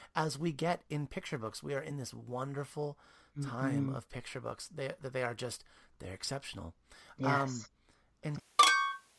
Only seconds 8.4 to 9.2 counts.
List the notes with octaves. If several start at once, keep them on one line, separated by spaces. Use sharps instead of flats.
C#6 D6 G6